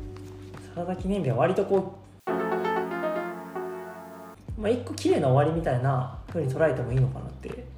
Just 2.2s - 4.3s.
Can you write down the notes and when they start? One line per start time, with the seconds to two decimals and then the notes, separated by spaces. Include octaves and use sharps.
2.27 F#2 F3 A3 F#4
2.40 A4
2.51 F#4
2.65 A4
2.76 F#4
2.91 F4
3.03 D#4
3.16 F4
3.55 F#4